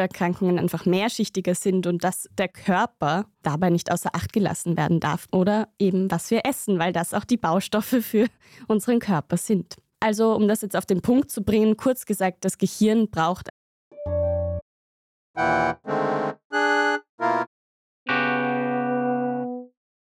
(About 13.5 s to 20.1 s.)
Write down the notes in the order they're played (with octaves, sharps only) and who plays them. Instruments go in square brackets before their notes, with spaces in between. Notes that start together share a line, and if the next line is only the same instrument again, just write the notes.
[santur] D5
[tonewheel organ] F2 [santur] D4 C#5 A#5
[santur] G5
[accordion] D#2 A#2 E3 E4 F#5 G5
D3 D#3 G#3 A3 C4
D4 G#4 F#6
B2 A#3 E4 F4 A#4
[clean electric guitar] C#3 F#4 G4 [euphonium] B3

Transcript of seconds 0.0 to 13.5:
Erkrankungen einfach mehrschichtiger sind und dass der Körper dabei nicht außer Acht gelassen werden darf. Oder eben, was wir essen, weil das auch die Baustoffe für unseren Körper sind. Also, um das jetzt auf den Punkt zu bringen, kurz gesagt, das Gehirn braucht